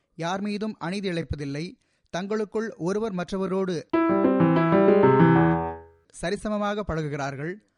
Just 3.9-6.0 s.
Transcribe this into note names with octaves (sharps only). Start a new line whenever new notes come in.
E4
G3
C4
E3
E4
G3
G#3
C3
E3
E2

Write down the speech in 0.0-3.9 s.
யார் மீதும் அநீதி இழைப்பதில்லை. தங்களுக்குள் ஒருவர் மற்றவரோடு